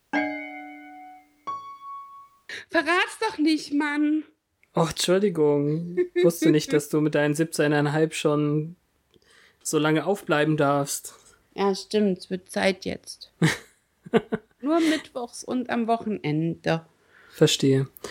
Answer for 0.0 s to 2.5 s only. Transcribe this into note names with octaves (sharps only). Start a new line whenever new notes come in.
D4 D5 D#5 F#5 C7 C#7
C#6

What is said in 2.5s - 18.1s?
Verrat's doch nicht, Mann. Och, Entschuldigung. Wusste nicht, dass du mit deinen 17,5 schon so lange aufbleiben darfst. Ja, stimmt. Es wird Zeit jetzt. Nur mittwochs und am Wochenende. Verstehe.